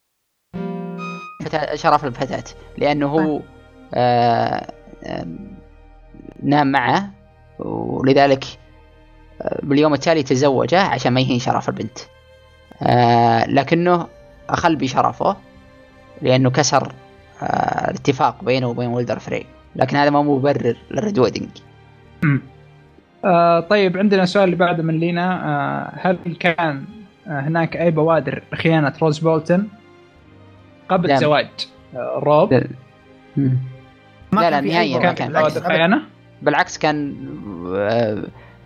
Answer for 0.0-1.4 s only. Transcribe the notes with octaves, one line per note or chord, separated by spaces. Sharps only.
F3 G3 A#3
D#6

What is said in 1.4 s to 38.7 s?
فتاة شرف الفتاة لأنه هو آه نام معه ولذلك آه، باليوم التالي تزوجه عشان ما يهين شرف البنت. آه لكنه أخل بشرفه لأنه كسر آه الاتفاق بينه وبين ولدر فري. لكن هذا ما مبرر لل Red Wedding. آه طيب عندنا السؤال اللي بعده من لينا. آه هل كان آه هناك أي بوادر خيانة روز بولتون؟ قبل لا. زواج آه روب. ما لا، كان لا، نهائياً ما كان. بالعكس، كان آه،